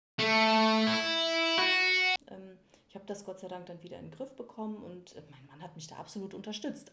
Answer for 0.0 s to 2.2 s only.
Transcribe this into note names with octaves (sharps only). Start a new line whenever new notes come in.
A3
E4
F#4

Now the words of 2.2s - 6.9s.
Ähm, ich habe das Gott sei Dank dann wieder in den Griff bekommen und äh, mein Mann hat mich da absolut unterstützt.